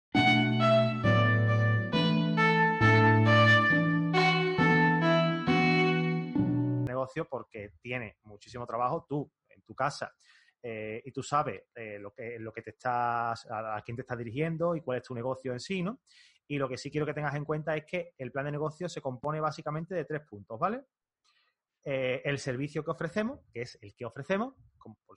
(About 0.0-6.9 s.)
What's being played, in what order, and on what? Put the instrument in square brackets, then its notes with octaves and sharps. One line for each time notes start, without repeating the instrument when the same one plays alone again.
[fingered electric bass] B2 A3 D4 [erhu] F#5
[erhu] E5
[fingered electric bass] A2 F#3 B3 [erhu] D5
[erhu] D5
[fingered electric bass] E3 A3 D4 [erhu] B4
[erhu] A4
[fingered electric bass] A2 A3 D4 [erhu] A4
[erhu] D5
[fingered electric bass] E3 D4
[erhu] F#4
[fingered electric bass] E3 B3 D4 [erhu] A4
[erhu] E4
[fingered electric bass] E3 B3 D4 [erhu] F#4
[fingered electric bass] B2 F#3 D4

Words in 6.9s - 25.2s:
negocio porque tiene muchísimo trabajo tú en tu casa. eh, y tú sabes eh, lo que lo que te estás a, a quién te estás dirigiendo y cuál es tu negocio en sí, ¿no? Y lo que sí quiero que tengas en cuenta es que el plan de negocio se compone básicamente de tres puntos, ¿vale? Eh, el servicio que ofrecemos, que es el que ofrecemos, como